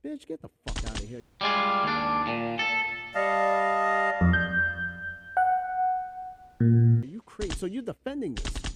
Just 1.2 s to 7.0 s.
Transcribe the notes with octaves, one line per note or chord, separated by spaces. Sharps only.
G3 G#3 F4
D#2 D4
A#2
A4
G3 D#5 F5 A5
F2
G6
F#5
A#2